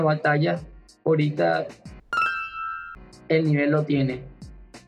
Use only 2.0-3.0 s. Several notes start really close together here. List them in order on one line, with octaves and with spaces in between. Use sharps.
F6 E6 E7 G6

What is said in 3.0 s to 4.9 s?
el nivel lo tiene.